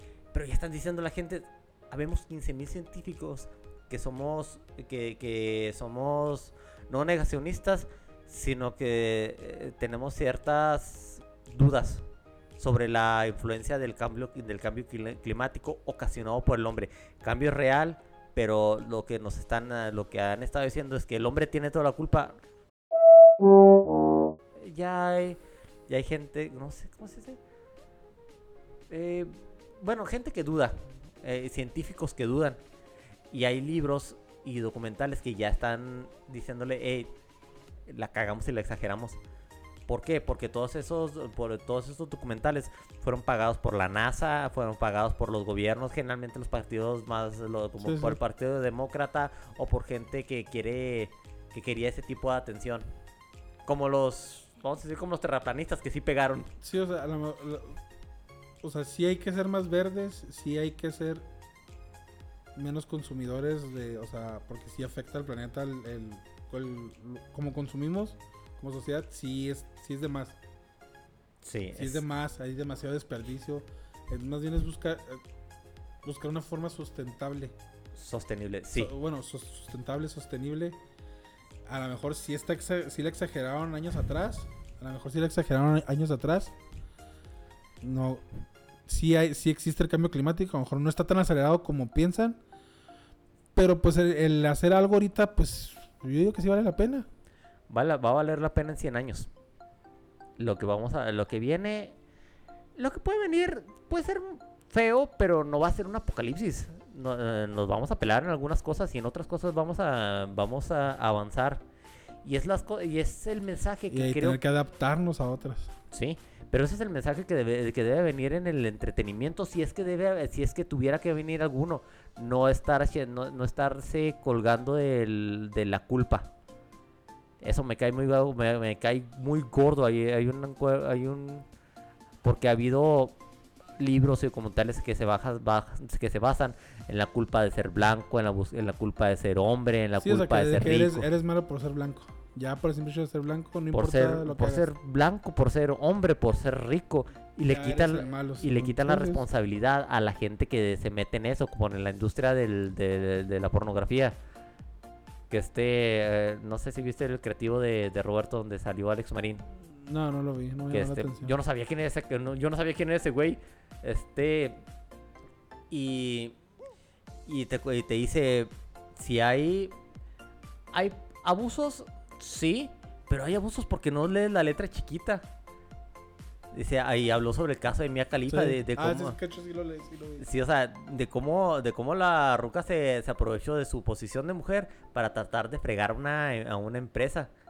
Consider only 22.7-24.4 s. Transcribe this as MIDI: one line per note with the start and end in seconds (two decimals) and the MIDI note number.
22.93 23.28 76
23.42 23.76 55
23.86 24.25 39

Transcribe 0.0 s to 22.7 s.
Pero ya están diciendo la gente, habemos 15.000 científicos que somos, que, que somos no negacionistas, sino que eh, tenemos ciertas dudas sobre la influencia del cambio, del cambio cli- climático ocasionado por el hombre. Cambio real, pero lo que nos están, lo que han estado diciendo es que el hombre tiene toda la culpa.